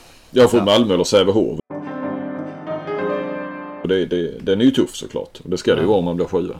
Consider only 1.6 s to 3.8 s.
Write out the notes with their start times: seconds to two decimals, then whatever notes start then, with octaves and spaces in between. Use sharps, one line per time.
1.70 G#1 G#2 G3 D4
1.87 C4
2.02 G#1 G#2 G3 D4
2.34 A#1 G#2 D#3
2.66 A#1 G#2 D#3 D#4
2.87 G#4
2.98 F2 D3 G3 C5
3.09 D5